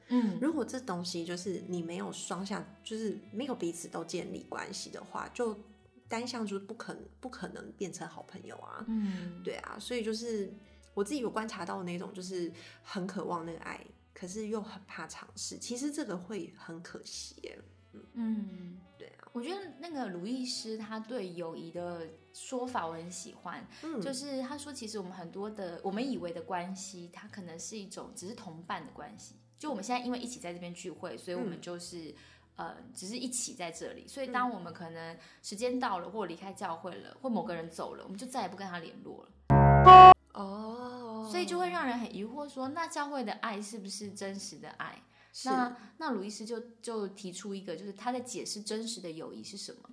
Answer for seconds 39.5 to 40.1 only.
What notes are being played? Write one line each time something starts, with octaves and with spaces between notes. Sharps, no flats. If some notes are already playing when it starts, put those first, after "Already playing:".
Already playing: C#2 C#3
F#4